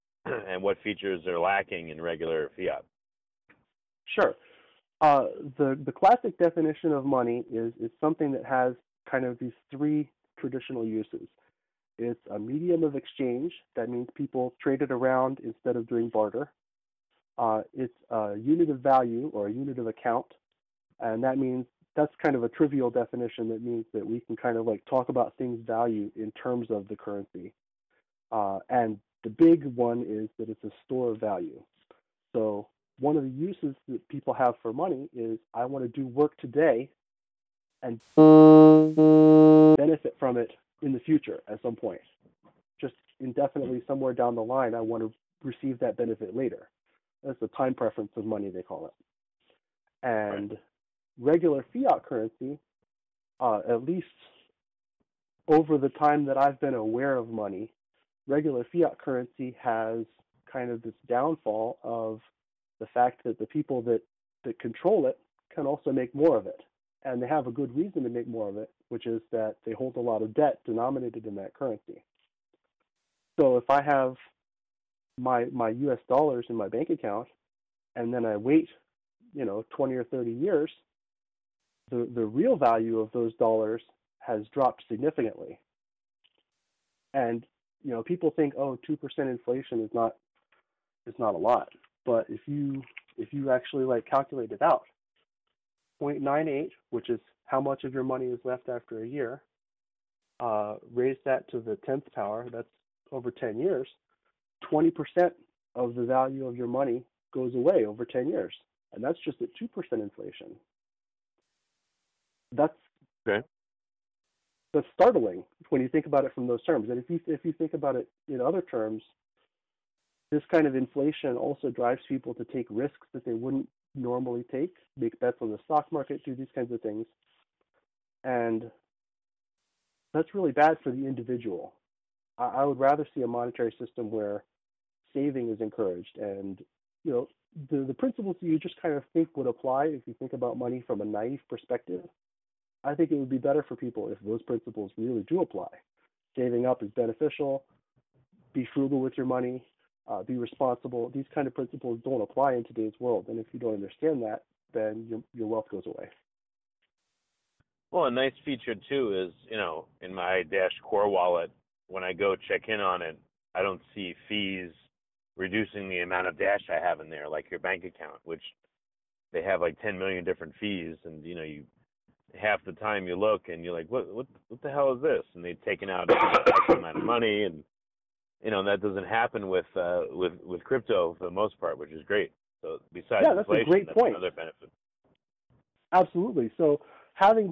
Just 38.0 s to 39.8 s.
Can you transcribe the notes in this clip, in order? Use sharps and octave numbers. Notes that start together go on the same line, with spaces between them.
D#3
D#3